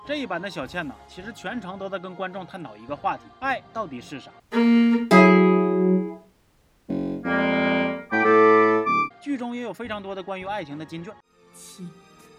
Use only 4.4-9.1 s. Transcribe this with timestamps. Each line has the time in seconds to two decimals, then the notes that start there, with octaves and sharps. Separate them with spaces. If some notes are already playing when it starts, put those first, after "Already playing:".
4.52 A#3
5.11 F#3 E4 G#4
6.89 F#1
7.25 F2 G3 G#3 A#3
8.12 A2 F#4 G5 B5 D6
8.25 A2 A4
8.86 D1 D6